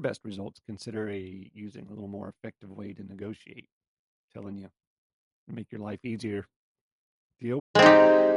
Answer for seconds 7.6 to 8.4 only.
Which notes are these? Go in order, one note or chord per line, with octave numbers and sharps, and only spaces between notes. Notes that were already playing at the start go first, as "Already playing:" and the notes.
G#3 C4 D#4 G4